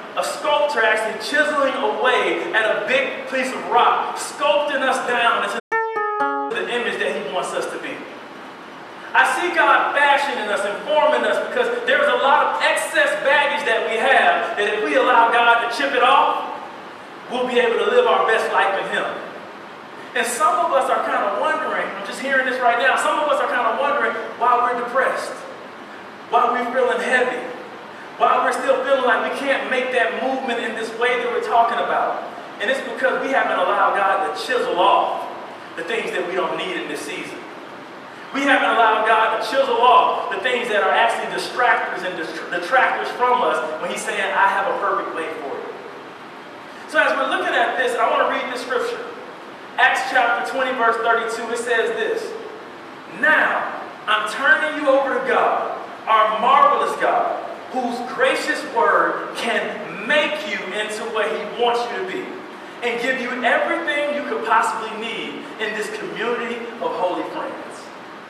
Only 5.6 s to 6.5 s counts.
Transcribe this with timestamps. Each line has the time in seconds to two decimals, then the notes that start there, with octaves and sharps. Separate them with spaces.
5.72 A4
5.96 G#4
6.20 C#4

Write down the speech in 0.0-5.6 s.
a sculptor actually chiseling away at a big piece of rock, sculpting us down into